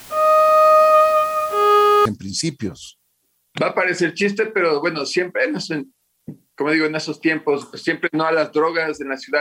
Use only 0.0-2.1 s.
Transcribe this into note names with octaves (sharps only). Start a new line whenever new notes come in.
D#5
G#4